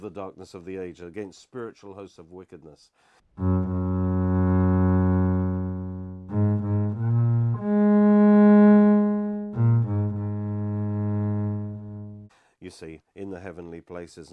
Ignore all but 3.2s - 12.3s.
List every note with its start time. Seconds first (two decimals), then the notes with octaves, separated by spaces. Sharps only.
3.39 F#2
3.72 F#2
6.30 G#2
6.63 G#2
6.95 A#2
7.60 G#3
9.54 A#2
9.86 G#2
10.19 G#2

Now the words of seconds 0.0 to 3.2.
the darkness of the age, against spiritual hosts of wickedness